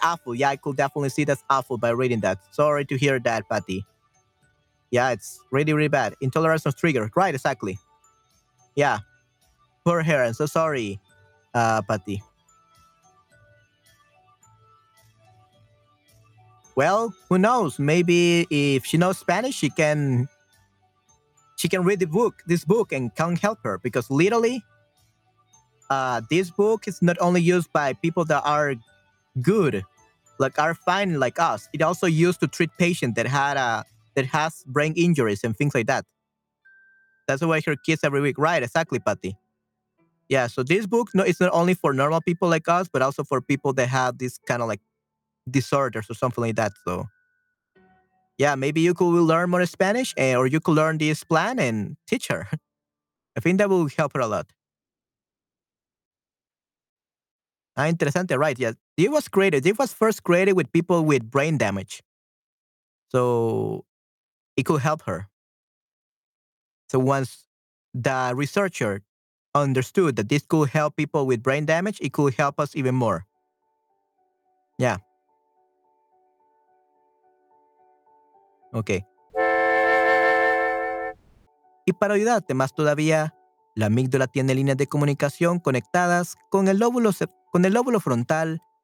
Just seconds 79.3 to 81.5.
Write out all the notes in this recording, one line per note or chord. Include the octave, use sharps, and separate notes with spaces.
E4 A4 C5 F#5